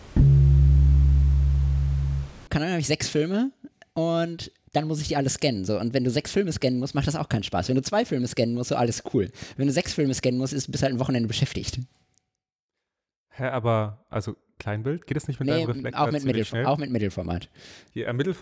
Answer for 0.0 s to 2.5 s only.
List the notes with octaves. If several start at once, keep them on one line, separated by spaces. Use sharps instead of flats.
C#2 C#3